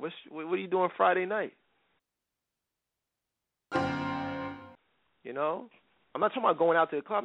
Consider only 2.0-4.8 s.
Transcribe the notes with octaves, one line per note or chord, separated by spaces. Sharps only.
G1 F#2 C5 G5 F6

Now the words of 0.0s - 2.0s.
What's what are you doing Friday night?